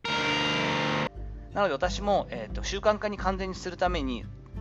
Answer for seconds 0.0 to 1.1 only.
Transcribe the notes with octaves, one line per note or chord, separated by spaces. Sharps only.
D2 A#4